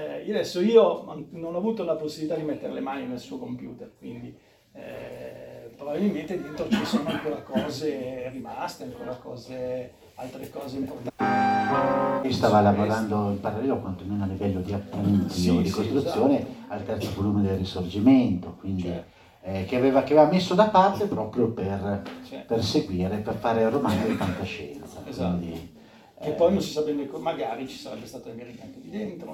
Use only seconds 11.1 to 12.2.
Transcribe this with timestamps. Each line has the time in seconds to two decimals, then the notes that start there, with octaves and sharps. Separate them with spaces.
11.20 G#2 B2 G5
11.70 C#3 F#3 G#3 C4 B5 D#6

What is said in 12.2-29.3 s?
Lui stava lavorando in parallelo, quantomeno a livello di appunti sì, o di costruzione, sì, esatto. al terzo volume del Risorgimento, quindi, certo. eh, che, aveva, che, aveva, messo da parte proprio per, certo. per seguire, per fare romani di fantascienza. Esatto. Quindi, e eh, poi non si sa bene, magari ci sarebbe stato America anche di dentro,